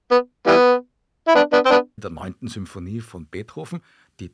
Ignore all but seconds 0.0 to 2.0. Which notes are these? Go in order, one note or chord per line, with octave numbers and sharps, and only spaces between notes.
B3
E3 G3 B3
E4
B3 D4
B3 D4
C4
B3 D4